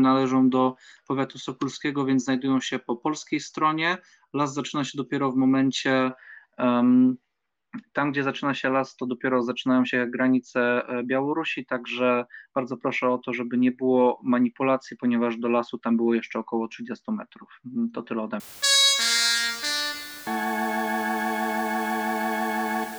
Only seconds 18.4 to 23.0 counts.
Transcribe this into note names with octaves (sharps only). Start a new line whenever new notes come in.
C#5
A#3
D4
A3 E4 F#5 G#5 A5 C#6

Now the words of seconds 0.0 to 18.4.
należą do powiatu sopulskiego, więc znajdują się po polskiej stronie. Las zaczyna się dopiero w momencie um, tam, gdzie zaczyna się las, to dopiero zaczynają się granice e, Białorusi, także bardzo proszę o to, żeby nie było manipulacji, ponieważ do lasu tam było jeszcze około 30 metrów. Mm, to tyle ode